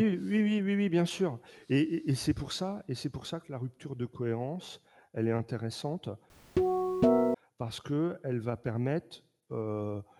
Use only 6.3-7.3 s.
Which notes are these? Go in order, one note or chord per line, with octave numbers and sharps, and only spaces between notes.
F#4
B3 A#4 E5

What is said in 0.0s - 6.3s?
Oui, oui, oui, oui, oui bien sûr. Et, et, c'est pour ça, et c'est pour ça que la rupture de cohérence, elle est intéressante